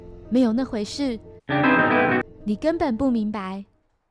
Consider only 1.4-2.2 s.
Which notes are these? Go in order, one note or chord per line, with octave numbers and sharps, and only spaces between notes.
C#3 D4 G4
C4 D#4 E4 G#4 B4 C5
G#2 B2 G#3 C4 D#4
A3 B3 E4 G4 B4
F#2 B2 F#4